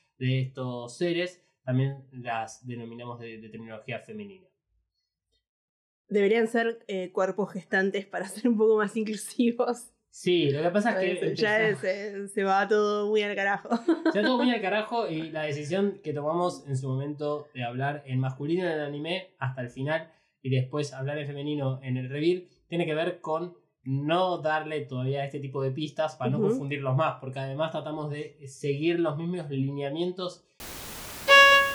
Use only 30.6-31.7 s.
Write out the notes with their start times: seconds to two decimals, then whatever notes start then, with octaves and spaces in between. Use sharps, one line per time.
31.28 C#5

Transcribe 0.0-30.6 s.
de estos seres, también las denominamos de terminología femenina deberían ser eh, cuerpos gestantes para ser un poco más inclusivos. Sí, lo que pasa es que. Ya se, va todo muy al carajo. Se va todo muy al carajo y la decisión que tomamos en su momento de hablar en masculino en el anime hasta el final y después hablar en femenino en el reveal tiene que ver con no darle todavía este tipo de pistas para no confundirlos más, porque además tratamos de seguir los mismos lineamientos